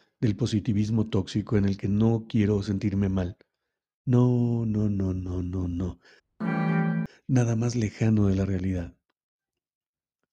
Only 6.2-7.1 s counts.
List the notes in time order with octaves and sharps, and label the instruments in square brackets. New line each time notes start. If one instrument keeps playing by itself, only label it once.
[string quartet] E3 G3 C#4 G4 [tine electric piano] F3 A3